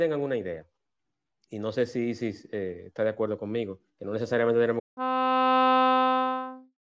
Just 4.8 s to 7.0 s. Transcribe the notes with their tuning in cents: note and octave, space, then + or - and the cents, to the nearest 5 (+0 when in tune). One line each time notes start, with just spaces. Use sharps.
C4 -25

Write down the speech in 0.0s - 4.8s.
tengan una idea, y no sé si, si eh, está de acuerdo conmigo, que no necesariamente tenemos